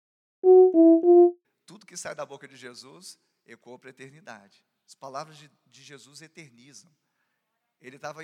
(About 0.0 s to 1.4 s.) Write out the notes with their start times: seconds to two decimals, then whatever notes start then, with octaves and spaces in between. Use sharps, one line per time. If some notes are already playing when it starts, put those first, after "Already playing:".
0.45 F#4
0.74 E4
1.04 F4